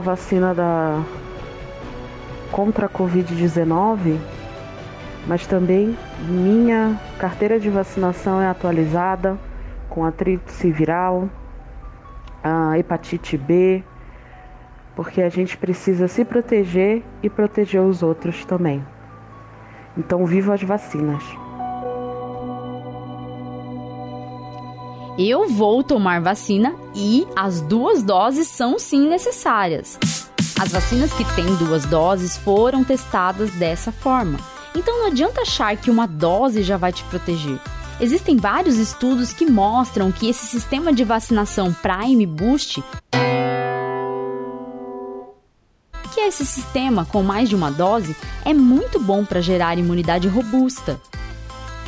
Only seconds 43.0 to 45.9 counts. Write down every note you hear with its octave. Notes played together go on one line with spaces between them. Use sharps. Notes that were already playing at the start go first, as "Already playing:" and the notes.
C3 B3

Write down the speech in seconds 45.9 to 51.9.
que é esse sistema com mais de uma dose, é muito bom para gerar imunidade robusta.